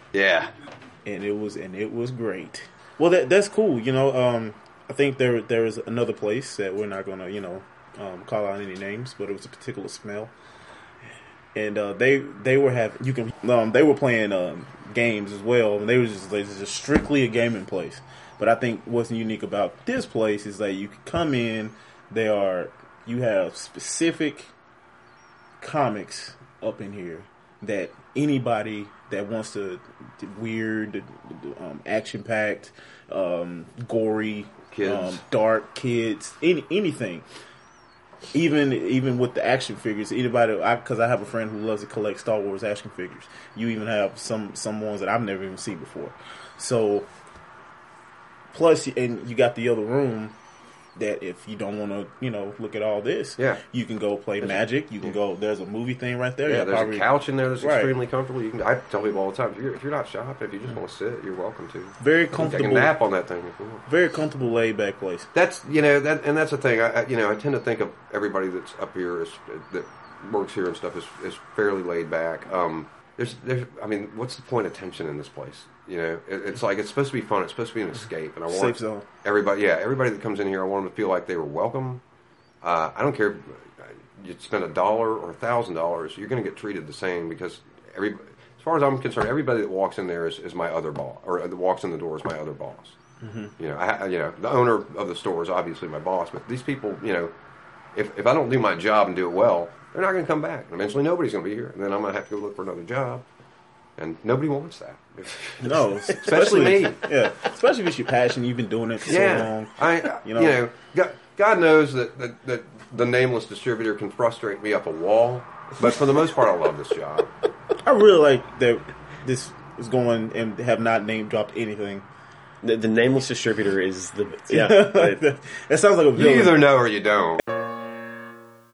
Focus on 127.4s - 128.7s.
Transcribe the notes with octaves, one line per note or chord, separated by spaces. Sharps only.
A#2 C#5